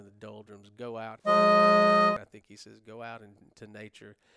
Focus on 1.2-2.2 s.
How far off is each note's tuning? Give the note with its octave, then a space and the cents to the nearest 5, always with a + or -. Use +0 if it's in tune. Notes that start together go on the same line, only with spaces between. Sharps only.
F3 +45 G#3 +0 D#5 +0